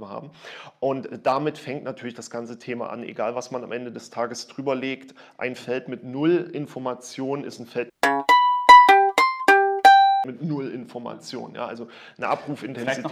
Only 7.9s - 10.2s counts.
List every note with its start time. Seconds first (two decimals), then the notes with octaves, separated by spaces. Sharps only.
8.03 C#3
8.29 B5
8.69 B5
8.89 G4
9.18 C6
9.48 G4
9.85 G5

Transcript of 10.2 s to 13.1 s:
mit null Information. Ja, also eine Abrufintensität